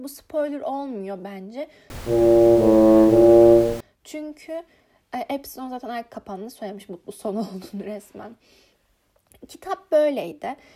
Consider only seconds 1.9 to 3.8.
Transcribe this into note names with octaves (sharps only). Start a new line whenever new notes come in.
A#2
A2
A#2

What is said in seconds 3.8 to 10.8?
Çünkü e, zaten ayak kapanını söylemiş mutlu son olduğunu resmen. Kitap böyleydi.